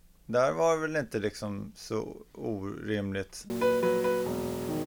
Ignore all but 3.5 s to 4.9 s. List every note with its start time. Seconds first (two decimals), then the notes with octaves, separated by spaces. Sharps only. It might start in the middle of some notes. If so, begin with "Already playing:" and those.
Already playing: A#2 F#3
3.61 B4
3.83 F#3 B4
4.04 B4
4.25 E1
4.69 D#3